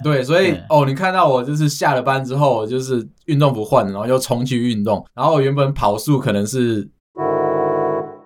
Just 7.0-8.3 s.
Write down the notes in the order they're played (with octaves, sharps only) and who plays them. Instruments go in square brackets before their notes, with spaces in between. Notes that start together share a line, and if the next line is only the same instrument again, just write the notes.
[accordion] G#2 D3 D#3 E4 F#4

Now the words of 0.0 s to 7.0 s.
对，所以哦，你看到我就是下了班之后，就是运动不换了，然后又冲去运动。然后我原本跑速可能是。